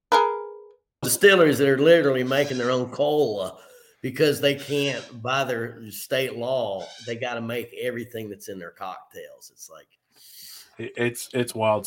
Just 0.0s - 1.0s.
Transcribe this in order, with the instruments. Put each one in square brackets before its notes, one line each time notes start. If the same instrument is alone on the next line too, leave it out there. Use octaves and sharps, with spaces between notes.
[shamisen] G#4 A#4 B4